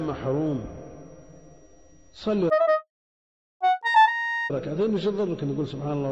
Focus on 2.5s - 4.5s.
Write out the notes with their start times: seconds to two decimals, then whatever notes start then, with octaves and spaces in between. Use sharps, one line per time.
2.51 D#5
2.60 E5
2.68 D#5
3.63 F#5
3.85 A#5
3.95 A5
4.07 A#5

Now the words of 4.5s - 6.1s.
ركعتين. إيش يضرك أن تقول سبحان الله